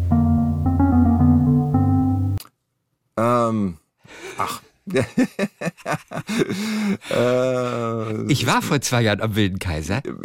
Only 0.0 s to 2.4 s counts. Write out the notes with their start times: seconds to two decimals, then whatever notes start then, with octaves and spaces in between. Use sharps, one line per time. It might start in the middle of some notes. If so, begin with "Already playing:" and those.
Already playing: F2
0.11 D3 A#3
0.38 F2
0.65 F2 C4
0.80 C#4
0.92 F2 B3
1.05 A#3
1.19 D3 B3
1.47 D3
1.74 G2 C4
2.01 G2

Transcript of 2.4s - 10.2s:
ähm, ach, ich war vor zwei Jahren am Wilden Kaiser.